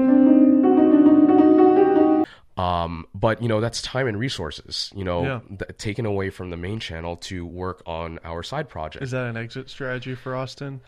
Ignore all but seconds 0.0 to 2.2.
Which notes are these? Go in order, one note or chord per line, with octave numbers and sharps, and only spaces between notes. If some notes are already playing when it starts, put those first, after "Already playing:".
Already playing: C4
D4
D#4
F#4
D#4
D4
D#4
F#4
D#4
F#4
G4
D#4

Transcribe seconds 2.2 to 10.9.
um but you know that's time and resources you know Yeah. th- taken away from the main channel to work on our side project Is that an exit strategy for Austin?